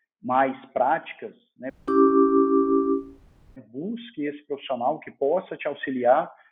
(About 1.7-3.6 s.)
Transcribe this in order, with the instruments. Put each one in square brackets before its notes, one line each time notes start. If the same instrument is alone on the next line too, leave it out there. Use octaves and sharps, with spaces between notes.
[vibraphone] C#4 E4 G4 D6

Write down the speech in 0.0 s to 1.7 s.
mais práticas, né?